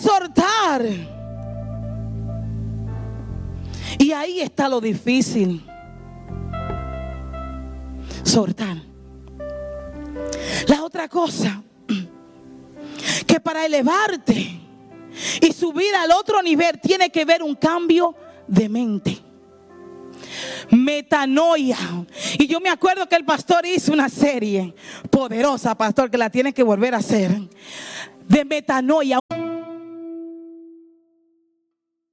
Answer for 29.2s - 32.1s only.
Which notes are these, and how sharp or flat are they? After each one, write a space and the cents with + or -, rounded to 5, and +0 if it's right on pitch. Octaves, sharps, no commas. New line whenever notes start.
E4 +10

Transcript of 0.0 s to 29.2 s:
soltar. Y ahí está lo difícil. Soltar. La otra cosa, que para elevarte y subir al otro nivel tiene que ver un cambio de mente. Metanoia. Y yo me acuerdo que el pastor hizo una serie poderosa, pastor, que la tiene que volver a hacer. De metanoia,